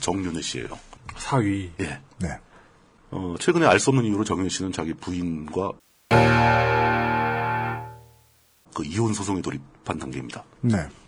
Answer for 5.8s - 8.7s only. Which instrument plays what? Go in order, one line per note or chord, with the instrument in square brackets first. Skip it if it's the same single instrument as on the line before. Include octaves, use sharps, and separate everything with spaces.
[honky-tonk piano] D#2 A#2